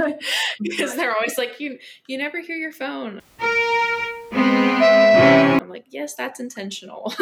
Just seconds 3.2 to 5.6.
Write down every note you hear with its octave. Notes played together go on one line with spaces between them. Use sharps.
A#4
G#3 B3 C4
E5
C3 E3 C#4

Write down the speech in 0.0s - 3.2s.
because they're always like you you never hear your phone.